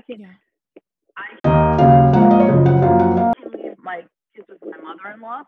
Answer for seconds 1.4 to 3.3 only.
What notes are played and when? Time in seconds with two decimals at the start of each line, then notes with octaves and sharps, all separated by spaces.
1.44 D#2 D#3 A#3 D#5
1.78 D#2 C#3 F#3 F5
2.13 G#2 F3 A#3 F#5
2.22 F5
2.31 D#5
2.40 C#5
2.48 F#2 C#3 F3 D#5
2.66 F#5
2.82 F#2 F3 A#3 F5
2.99 F#5
3.17 A#3 F5